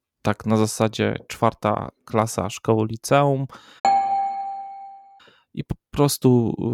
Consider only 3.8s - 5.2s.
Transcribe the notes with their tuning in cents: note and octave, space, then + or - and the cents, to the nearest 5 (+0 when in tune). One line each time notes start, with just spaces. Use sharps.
G5 +10